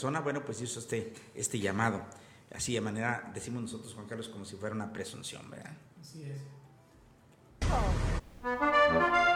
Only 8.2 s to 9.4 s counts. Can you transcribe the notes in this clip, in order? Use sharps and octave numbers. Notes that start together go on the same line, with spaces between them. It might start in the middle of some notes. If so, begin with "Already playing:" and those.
B3
D4
D5
E2
F4
F5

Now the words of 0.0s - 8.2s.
zona, bueno, pues hizo este, este llamado. Así de manera, decimos nosotros, Juan Carlos, como si fuera una presunción, ¿verdad? Así es.